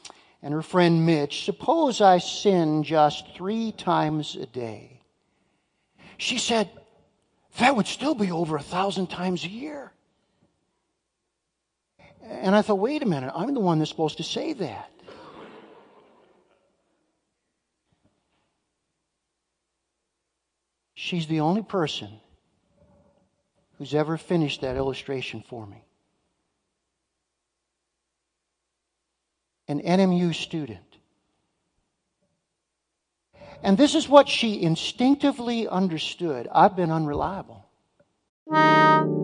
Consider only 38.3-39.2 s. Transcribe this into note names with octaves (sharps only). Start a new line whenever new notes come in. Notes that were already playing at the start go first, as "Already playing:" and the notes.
D#3 F#3 A3 D4 D#4 G4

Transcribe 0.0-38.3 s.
and her friend Mitch, suppose I sin just three times a day. She said, that would still be over a thousand times a year. And I thought, wait a minute, I'm the one that's supposed to say that. She's the only person who's ever finished that illustration for me. An NMU student. And this is what she instinctively understood I've been unreliable,